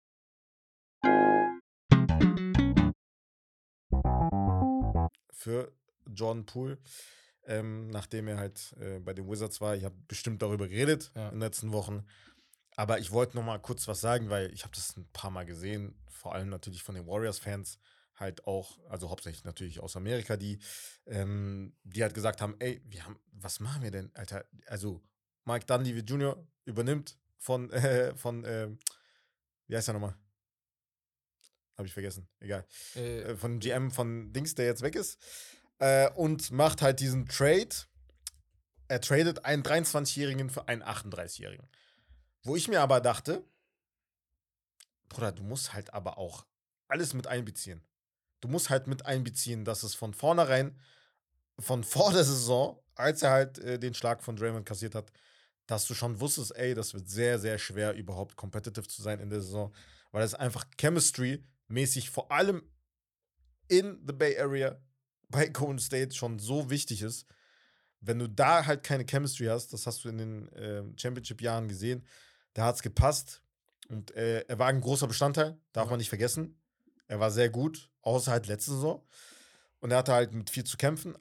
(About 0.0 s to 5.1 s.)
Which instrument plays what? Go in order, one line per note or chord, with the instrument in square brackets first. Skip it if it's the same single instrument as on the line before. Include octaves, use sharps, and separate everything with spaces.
[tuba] G#1 [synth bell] C4 F4 [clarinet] G#5
[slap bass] C3 F3 G#3
D#2
F3 F#3 G#3 D4
F#3
B1 C#4
D#2 A2 F#3 D4
[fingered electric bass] C2
B1
E3
G2
F#2
C4
G#1
E2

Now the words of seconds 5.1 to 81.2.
für Jordan Poole, ähm, nachdem er halt äh, bei den Wizards war. Ich habe bestimmt darüber geredet Ja. in den letzten Wochen. Aber ich wollte noch mal kurz was sagen, weil ich habe das ein paar Mal gesehen, vor allem natürlich von den Warriors-Fans, halt auch, also hauptsächlich natürlich aus Amerika, die, ähm, die halt gesagt haben, ey, wir haben, was machen wir denn, Alter? Also Mike Dunleavy Jr. übernimmt von, äh, von, ähm, wie heißt er nochmal? Habe ich vergessen, egal äh, äh, von GM von Dings, der jetzt weg ist, äh, und macht halt diesen Trade. Er tradet einen 23-Jährigen für einen 38-Jährigen. Wo ich mir aber dachte, Bruder, du musst halt aber auch alles mit einbeziehen. Du musst halt mit einbeziehen, dass es von vornherein, von vor der Saison, als er halt äh, den Schlag von Draymond kassiert hat, dass du schon wusstest, ey, das wird sehr, sehr schwer, überhaupt competitive zu sein in der Saison, weil es einfach Chemistry-mäßig vor allem in the Bay Area bei Golden State schon so wichtig ist. Wenn du da halt keine Chemistry hast, das hast du in den äh, Championship-Jahren gesehen, da hat es gepasst. Und äh, er war ein großer Bestandteil, darf Ja. man nicht vergessen. Er war sehr gut, außer halt letzte Saison. Und er hatte halt mit viel zu kämpfen.